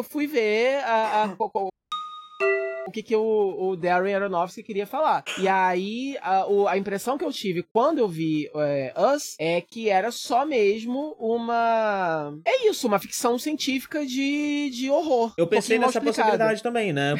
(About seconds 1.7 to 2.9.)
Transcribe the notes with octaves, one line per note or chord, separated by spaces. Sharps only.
D#6
G4 E5 F6 B6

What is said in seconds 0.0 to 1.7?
eu fui ver a, a, o,